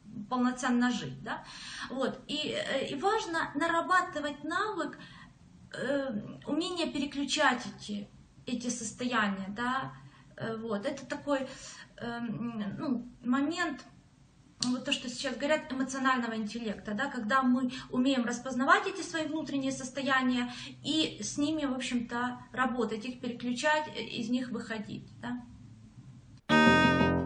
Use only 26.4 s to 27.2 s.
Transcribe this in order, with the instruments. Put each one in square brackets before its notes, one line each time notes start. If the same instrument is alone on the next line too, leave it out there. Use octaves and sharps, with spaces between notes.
[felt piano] D#2 [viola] D#4
[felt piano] F1
F1
F1